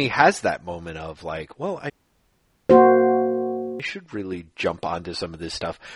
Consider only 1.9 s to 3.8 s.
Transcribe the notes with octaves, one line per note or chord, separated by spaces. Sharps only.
A#3 F#4 C5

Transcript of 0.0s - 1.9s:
me has that moment of like, well, I